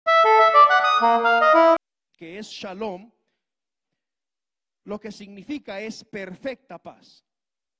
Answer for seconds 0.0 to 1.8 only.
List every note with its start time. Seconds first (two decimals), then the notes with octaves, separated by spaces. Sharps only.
0.07 E5
0.25 A4
0.39 E5
0.54 D5
0.70 F#5
0.84 D#6
1.02 A#3
1.24 F5
1.41 D#5
1.54 E4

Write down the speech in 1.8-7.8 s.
que es shalom, lo que significa es perfecta paz.